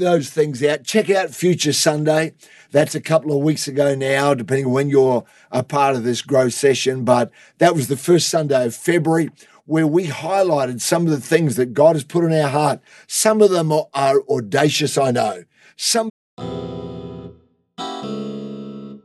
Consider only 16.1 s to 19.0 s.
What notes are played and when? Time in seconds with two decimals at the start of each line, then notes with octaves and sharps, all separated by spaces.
16.38 A#1 E2 C3
17.78 A#3 C#4 E4 F#4 G4
18.02 C#2 A3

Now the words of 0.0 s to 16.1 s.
those things out. Check out Future Sunday. That's a couple of weeks ago now, depending when you're a part of this growth session. But that was the first Sunday of February where we highlighted some of the things that God has put in our heart. Some of them are, are audacious, I know. Some